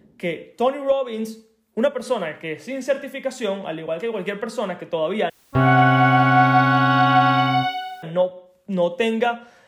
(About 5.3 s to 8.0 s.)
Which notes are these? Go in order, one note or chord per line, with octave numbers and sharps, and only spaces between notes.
C3 C#4 F#5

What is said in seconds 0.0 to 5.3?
que Tony Robbins una persona que sin certificación, al igual que cualquier persona que todavía